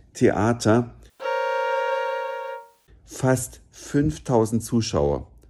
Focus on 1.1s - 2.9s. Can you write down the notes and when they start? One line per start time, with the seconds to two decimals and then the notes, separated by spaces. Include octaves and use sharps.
1.21 A#4 C5 C#5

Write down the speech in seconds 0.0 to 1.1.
Theater